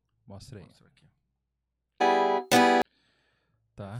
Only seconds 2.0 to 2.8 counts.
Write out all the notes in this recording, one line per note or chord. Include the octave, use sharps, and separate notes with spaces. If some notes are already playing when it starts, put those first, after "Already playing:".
Already playing: G3 B3 E4 G#4
G3 B3 E4 G#4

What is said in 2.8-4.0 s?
Tá.